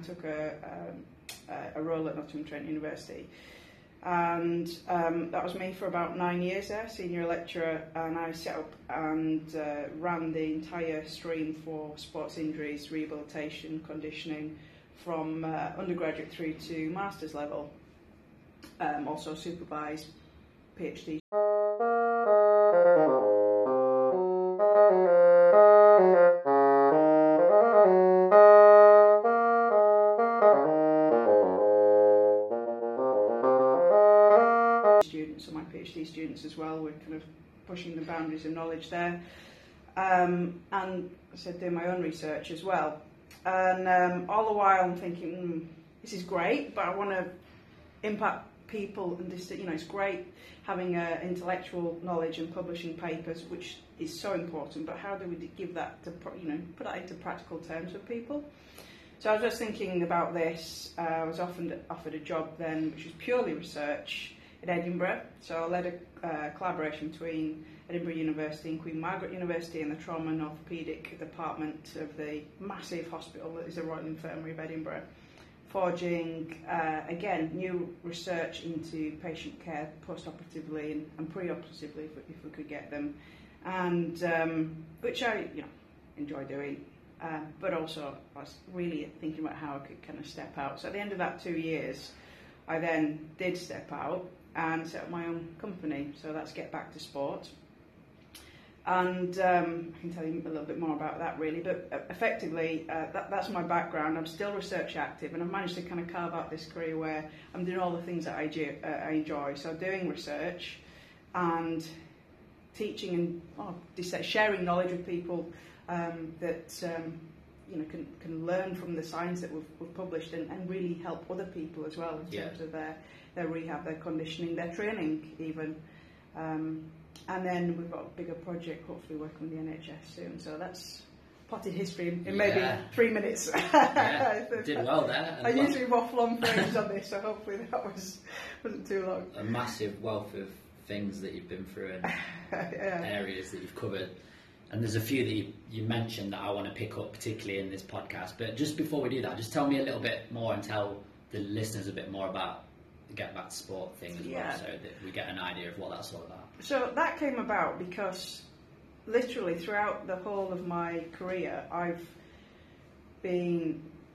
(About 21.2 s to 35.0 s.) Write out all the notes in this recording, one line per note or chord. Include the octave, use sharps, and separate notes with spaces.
G#3
A#3
G#3
F3
F3
D#3
C3
G#2
C3
F#3
G#3
G#3
F#3
F3
G#3
F#3
F3
C#3
D#3
F3
G#3
A#3
G#3
F#3
G#3
A#3
G#3
A#3
G#3
C#3
D#3
A#2
G#2
F#2
G#2
A#2
A#2
A#2
C3
G#2
A#2
C3
C3
F3
G#3
G#3
A#3
G#3